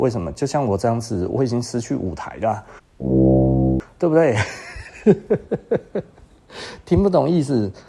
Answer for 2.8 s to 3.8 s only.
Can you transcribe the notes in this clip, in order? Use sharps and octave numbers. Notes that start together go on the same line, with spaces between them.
C2